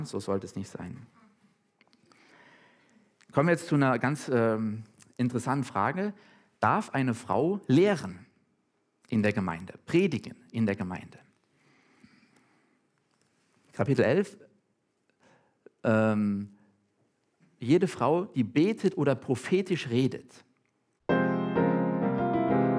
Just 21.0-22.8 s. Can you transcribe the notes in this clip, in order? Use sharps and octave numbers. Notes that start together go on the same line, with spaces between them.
C3 F3 G#3 C4 C5
C#3 F3 G#3 C4 A#4
C3 G3 A#3
F4
E4
C3 E3 G#3 C4 F4